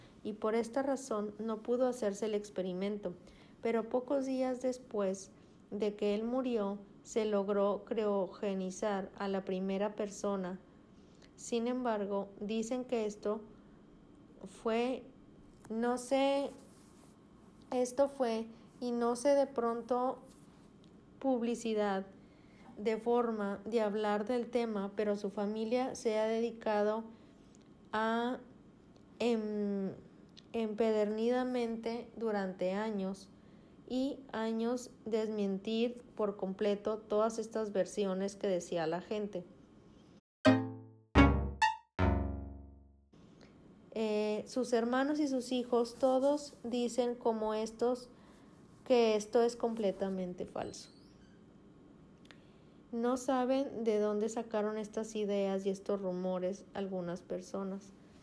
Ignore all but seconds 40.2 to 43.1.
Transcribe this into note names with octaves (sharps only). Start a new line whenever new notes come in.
A2 C4 D#5 G6
C#2 G2 A#2 C#3 C#4
A5 A#5
C#2 F#2